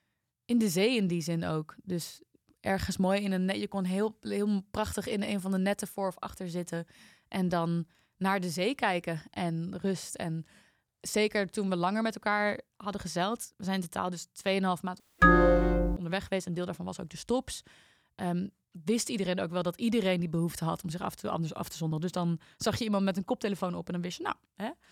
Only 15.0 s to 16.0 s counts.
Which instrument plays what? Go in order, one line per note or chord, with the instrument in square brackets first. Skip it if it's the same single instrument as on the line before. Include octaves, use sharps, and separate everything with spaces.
[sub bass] G1 [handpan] F3 D4 [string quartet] F4 F#4 C5 [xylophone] D#6 G#6